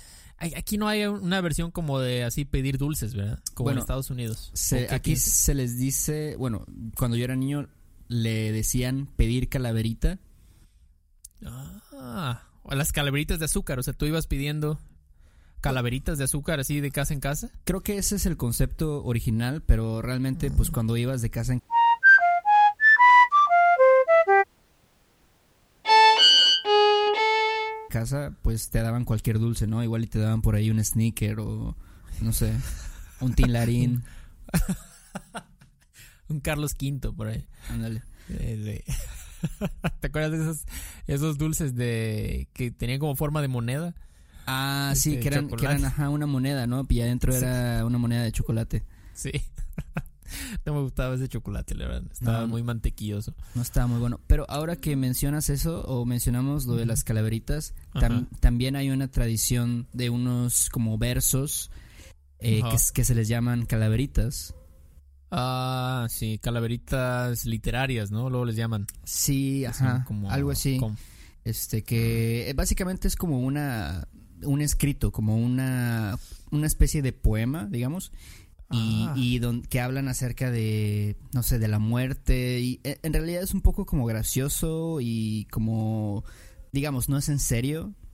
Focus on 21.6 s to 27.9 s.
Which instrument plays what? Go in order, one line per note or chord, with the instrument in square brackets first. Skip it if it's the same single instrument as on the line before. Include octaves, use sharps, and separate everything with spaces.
[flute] A#5
G6
F5
G#5
A6
B5
D6
F5
C5
E5
G4
[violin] A4 A5
F#6 G6
G#4
A4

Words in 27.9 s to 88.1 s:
casa pues te daban cualquier dulce, ¿no? Igual y te daban por ahí un sneaker o no sé, un tinlarín. un Carlos V por ahí. Ándale. ¿Te acuerdas de esos, esos dulces de que tenían como forma de moneda? Ah, sí, este, que eran, ajá, una moneda, ¿no? Y adentro era una moneda de chocolate. Sí. no me gustaba ese chocolate, la verdad. Estaba No, muy mantequilloso. No estaba muy bueno. Pero ahora que mencionas eso, o mencionamos lo de las calaveritas, tam- también hay una tradición de unos como versos eh, que, se les llaman calaveritas. Ah, sí, calaveritas literarias, ¿no? Luego les llaman. Sí, ajá, como- algo así. Este que básicamente es como una un escrito, como una una especie de poema, digamos, y, Ah. y don- que hablan acerca de no sé, de la muerte y eh, en realidad es un poco como gracioso y como digamos, no es en serio,